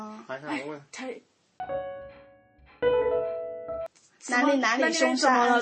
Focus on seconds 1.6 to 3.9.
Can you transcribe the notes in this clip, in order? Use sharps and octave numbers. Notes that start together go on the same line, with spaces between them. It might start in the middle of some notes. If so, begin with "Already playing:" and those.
Already playing: F#5
C#5
B4
A4
B4
E5
E5